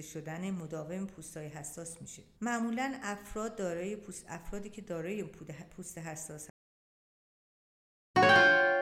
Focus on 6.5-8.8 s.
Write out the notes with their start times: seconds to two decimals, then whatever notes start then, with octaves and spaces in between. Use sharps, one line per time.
8.16 F#4
8.23 C#5
8.29 G5
8.35 F4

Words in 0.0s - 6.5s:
شدن مداوم پوستهای حساس میشه. معمولا افراد دارای پوست افرادی که دارای پوست حساس